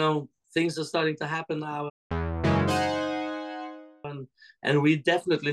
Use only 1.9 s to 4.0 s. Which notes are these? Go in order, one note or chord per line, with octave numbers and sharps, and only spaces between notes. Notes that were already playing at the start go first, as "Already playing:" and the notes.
E2
F#2 C#3 E3 G#3
D#4 C5 F#5 G#5